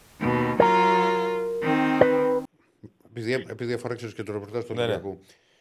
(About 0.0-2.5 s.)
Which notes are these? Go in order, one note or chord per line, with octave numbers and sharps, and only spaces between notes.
D#2 B2
F#3 F4 A#4 A#5
D#3 C4
B4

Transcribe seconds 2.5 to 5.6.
επειδή, επειδή και το ρεπορτάζ του ναι, ναι. Ολυμπιακού.